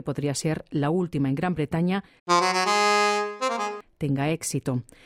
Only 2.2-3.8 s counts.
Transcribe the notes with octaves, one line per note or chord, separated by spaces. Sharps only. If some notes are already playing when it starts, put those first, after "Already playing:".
F3
F#3
F#3
G#3
C4
A#3
G#3